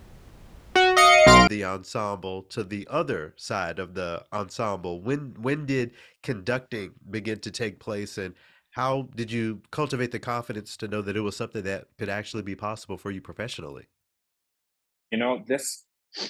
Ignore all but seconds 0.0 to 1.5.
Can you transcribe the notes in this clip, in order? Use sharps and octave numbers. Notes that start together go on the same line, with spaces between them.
F#4
D#5 F5 C#7
B1 F5 C6 A#6 D7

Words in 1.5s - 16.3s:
the ensemble to the other side of the ensemble. When when did conducting begin to take place, and how did you cultivate the confidence to know that it was something that could actually be possible for you professionally? You know, this,